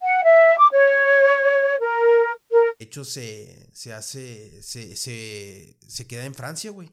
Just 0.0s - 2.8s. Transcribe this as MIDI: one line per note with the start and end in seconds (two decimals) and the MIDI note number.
0.02 0.20 78
0.23 0.56 76
0.57 0.67 86
0.73 1.80 73
1.80 2.31 70
2.50 2.67 70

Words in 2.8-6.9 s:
hecho se, se hace, se, se, se queda en Francia, güey.